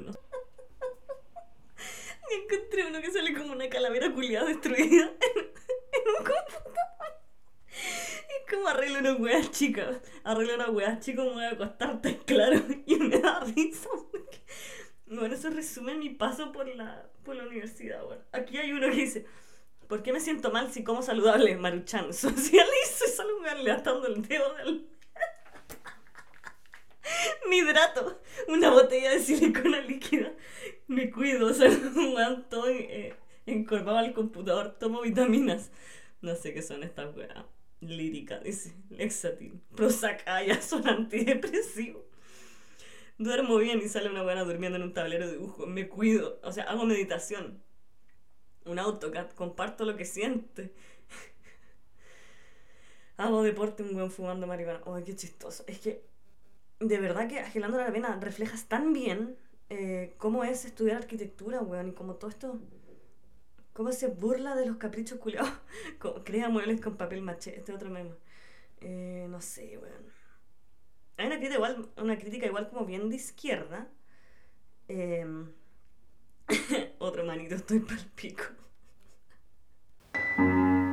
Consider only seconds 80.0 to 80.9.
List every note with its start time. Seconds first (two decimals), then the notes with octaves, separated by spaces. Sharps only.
80.15 B6
80.38 F#2